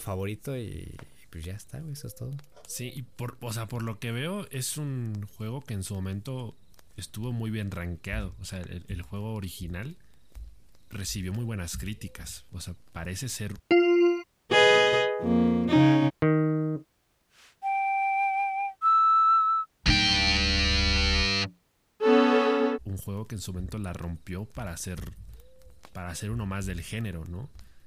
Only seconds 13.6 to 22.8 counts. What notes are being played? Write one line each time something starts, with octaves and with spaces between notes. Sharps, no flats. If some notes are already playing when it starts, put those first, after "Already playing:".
F4
G#4 B4 D#5
F2 A#3
C#3 C#4 D#4
D#3
G5
E6
D1 G2 D#4 G5
B3 C#4 A4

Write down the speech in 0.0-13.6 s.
favorito y, y pues ya está, güey, eso es todo. Sí, y por, o sea, por lo que veo, es un juego que en su momento estuvo muy bien rankeado. O sea, el, el juego original recibió muy buenas críticas. O sea, parece ser